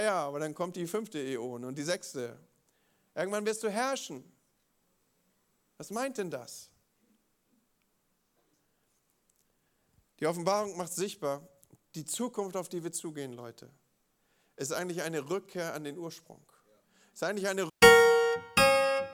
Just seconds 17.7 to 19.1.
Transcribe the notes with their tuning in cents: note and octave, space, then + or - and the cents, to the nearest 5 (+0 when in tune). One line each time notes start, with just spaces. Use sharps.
A#4 +0 G5 -45 C#6 +0
C#4 -35 D#6 +0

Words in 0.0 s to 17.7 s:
ja, aber dann kommt die fünfte Äon und die sechste. Irgendwann wirst du herrschen. Was meint denn das? Die Offenbarung macht sichtbar, die Zukunft, auf die wir zugehen, Leute, ist eigentlich eine Rückkehr an den Ursprung. Ist eigentlich eine